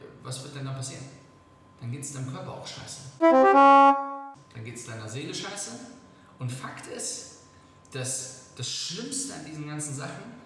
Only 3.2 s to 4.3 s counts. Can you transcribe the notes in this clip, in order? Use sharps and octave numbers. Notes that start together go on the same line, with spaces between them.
E4
C4
G4
C#4